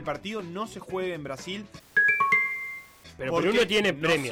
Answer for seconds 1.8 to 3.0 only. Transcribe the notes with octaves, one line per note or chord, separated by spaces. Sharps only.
G#6
D7
C#6
C7